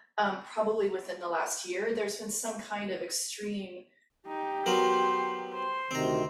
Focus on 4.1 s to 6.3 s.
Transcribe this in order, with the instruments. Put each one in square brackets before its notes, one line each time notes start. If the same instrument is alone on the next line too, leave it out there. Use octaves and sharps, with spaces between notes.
[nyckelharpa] D#4 [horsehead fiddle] G4
[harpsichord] F#3 B3 A#4 [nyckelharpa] C5 C6
[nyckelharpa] C5 C6
[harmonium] D2 C3 D#3 [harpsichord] C4 A#5